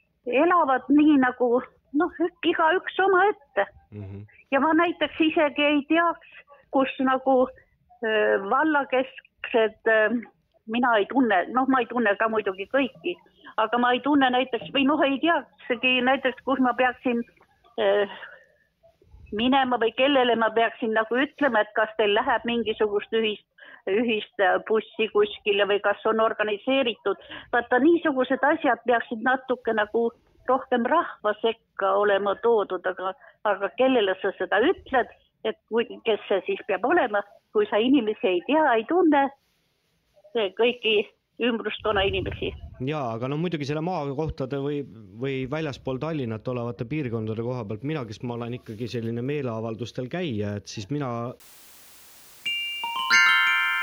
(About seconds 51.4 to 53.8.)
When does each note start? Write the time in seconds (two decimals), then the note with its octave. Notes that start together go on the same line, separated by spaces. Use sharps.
52.46 D7 F7
52.84 A#5
52.96 C6 F#7
53.10 F6 G6 A6 C7 C#7 F7
53.26 E6 G7
53.47 D7